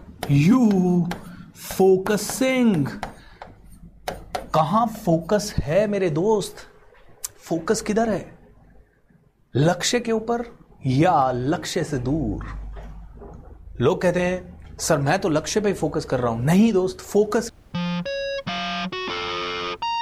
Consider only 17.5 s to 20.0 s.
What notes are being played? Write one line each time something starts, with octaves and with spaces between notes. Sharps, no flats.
F3
C#5
F#3 F5
F#4
F4 A4
A#5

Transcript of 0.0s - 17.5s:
you focusing कहाँ फोकस है मेरे दोस्त? फोकस किधर है? लक्ष्य के ऊपर या लक्ष्य से दूर? लोग कहते हैं, सर, मैं तो लक्ष्य पे फोकस कर रहा हूँ। नहीं दोस्त फोकस